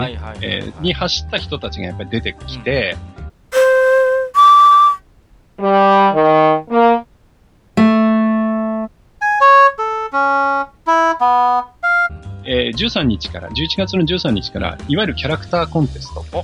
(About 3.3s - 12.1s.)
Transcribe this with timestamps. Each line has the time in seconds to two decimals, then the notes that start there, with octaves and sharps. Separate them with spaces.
3.54 C5
4.36 D6
5.61 G3
6.13 D#3
6.70 A#3
7.77 A3
9.21 G#5
9.41 C#5
9.79 A4
10.13 C#4
10.87 E4
11.21 B3
11.83 F5